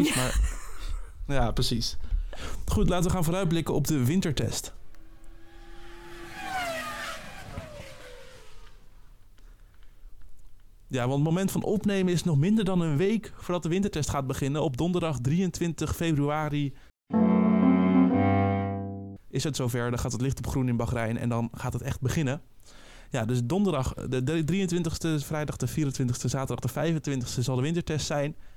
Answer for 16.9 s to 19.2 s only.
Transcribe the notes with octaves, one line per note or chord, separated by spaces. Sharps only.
F#2 A3
A3
A3
C4
C4
G2 B3